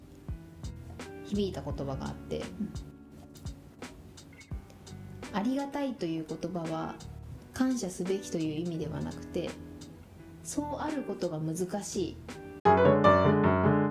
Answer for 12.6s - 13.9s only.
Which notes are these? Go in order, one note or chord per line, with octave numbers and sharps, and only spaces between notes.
F#2 G#4
B4
D3 G#3 C#5
F#2 D5
D3 G#3
F#2
D3 G#3